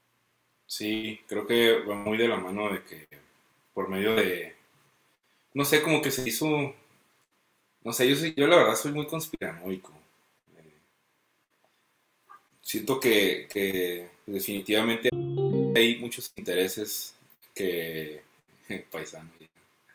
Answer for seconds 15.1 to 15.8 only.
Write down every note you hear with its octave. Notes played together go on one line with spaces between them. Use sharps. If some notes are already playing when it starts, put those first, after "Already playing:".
C#3 F4
G4
G3 C4 A#4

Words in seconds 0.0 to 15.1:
Sí, creo que va muy de la mano de que por medio de, no sé, como que se hizo no sé, yo, yo la verdad soy muy conspiranoico. Eh, siento que, definitivamente